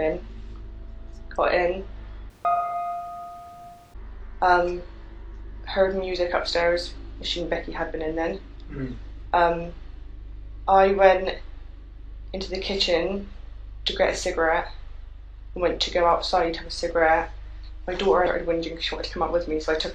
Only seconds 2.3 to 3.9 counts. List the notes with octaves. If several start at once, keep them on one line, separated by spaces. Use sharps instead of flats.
F5 D#6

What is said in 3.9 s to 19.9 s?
Um, heard music upstairs. Assumed Becky had been in then. Mm. Um, I went into the kitchen to get a cigarette. I went to go outside to have a cigarette. My daughter started whinging because she wanted to come up with me, so I took